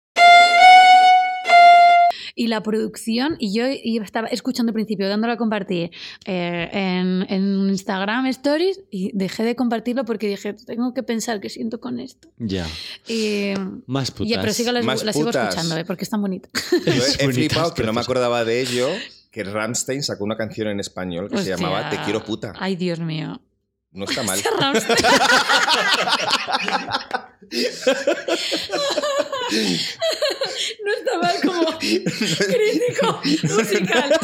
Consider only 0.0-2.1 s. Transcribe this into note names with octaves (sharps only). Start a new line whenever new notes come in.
F5
F#5
F5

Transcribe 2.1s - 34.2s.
y la producción. Y yo estaba escuchando al principio, dándolo a compartir eh, en, en Instagram Stories y dejé de compartirlo porque dije, tengo que pensar qué siento con esto. Ya. Y, Más putas. ya, pero sí que la, Más la sigo putas. escuchando eh, porque es tan bonita. Yo he, he flipado que no me acordaba de ello, que Rammstein sacó una canción en español que se llamaba Te quiero puta. Ay, Dios mío. No está mal. Rammstein. no está mal como crítico musical.